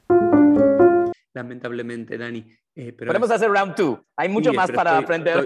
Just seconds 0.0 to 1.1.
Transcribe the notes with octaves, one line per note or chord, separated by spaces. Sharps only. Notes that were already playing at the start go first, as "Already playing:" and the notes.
F4
G#3
D4
G#3 C#4
F4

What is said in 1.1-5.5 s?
lamentablemente, Dani. Eh, pero Podemos hacer round two. Hay mucho más para aprender.